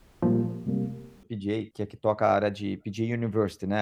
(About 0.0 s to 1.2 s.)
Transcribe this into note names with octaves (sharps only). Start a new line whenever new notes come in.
A#2 F3 G3 A#3
C3 G3 A#3